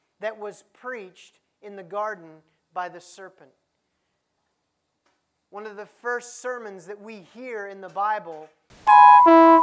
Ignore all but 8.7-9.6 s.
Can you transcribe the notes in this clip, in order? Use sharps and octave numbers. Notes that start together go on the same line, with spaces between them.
G#5 B5 C6
E4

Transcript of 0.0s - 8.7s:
that was preached in the garden by the serpent. One of the first sermons that we hear in the Bible